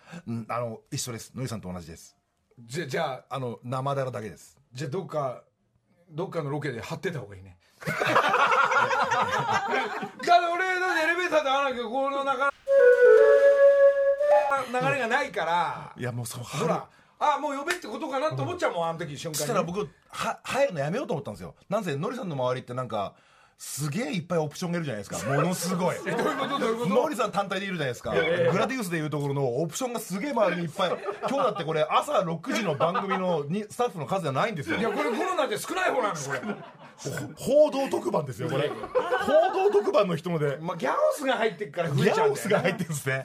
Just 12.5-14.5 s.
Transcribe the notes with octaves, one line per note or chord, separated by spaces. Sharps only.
C#5
B4
B4
A4
C#5
D5
G#5